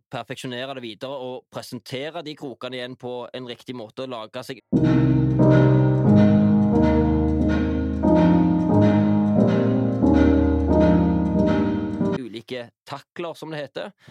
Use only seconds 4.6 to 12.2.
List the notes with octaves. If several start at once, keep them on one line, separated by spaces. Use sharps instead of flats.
C2 C3 D#3
C3 G3 C4 D#4
G#2 D#3 G#3
D#2 D#3 A#3 D#4
D#2 D#3 G#3 C4
G2 F3 C4 D#4
G#2 D#3 G#3 D#4
A#2 G3 C4
D#2 D#3 G3 C#4
G2 F3 G#3 C4 D#4
G2 G3 A#3 D#4
G3